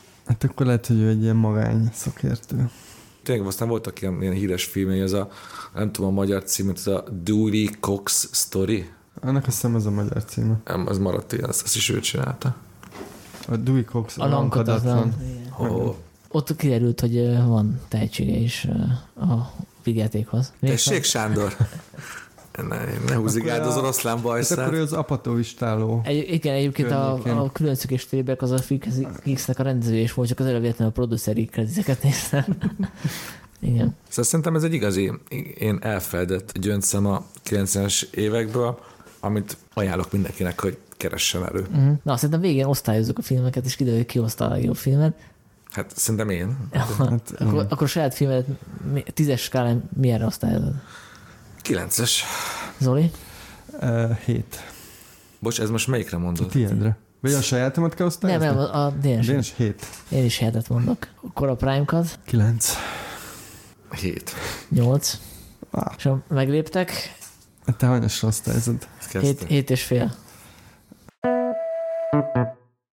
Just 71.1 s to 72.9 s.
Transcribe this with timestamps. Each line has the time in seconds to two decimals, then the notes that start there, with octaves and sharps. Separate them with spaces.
71.24 B3 E5
72.13 D3
72.35 B2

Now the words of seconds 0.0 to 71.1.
hát akkor lehet, hogy ő egy ilyen magány szakértő. Tényleg aztán voltak ilyen, ilyen híres filmei, ez a, nem tudom a magyar címét, ez a Dewey Cox Story. Annak azt hiszem ez a magyar címe. Nem, az maradt ilyen, azt, azt is ő csinálta. A Dewey Cox A lankadatlan. Oh. Ott kiderült, hogy van tehetsége is a vigyátékhoz. Tessék, Sándor! Ne, ne húzigáld Akkor az a- oroszlán Hát akkor bajszát. ő az apatóistáló. Egy, igen, egyébként a, a különcök és tébek az a Fix-nek a rendező is volt, csak az előbb a produceri krediteket néztem. igen. Szóval szerintem ez egy igazi, én elfeledett gyöngyszem a 90-es évekből, amit ajánlok mindenkinek, hogy keressen elő. Uh-huh. Na, szerintem végén osztályozzuk a filmeket, és kiderül, hogy ki hozta a legjobb filmet. Hát szerintem én. Hát, akkor, igen. akkor a saját filmet tízes skálán milyenre osztályozod? Kilences. Zoli? Uh, hét. Bocs, ez most melyikre mondod? tiendre, Vagy a sajátomat kell osztályozni? Nem, nem, a DNS. DNS 7. Én is 7 mondok. Akkor a Prime Card? 9. 7. 8. Ah. És megléptek? Te hanyasra osztályozod? 7, 7 és fél.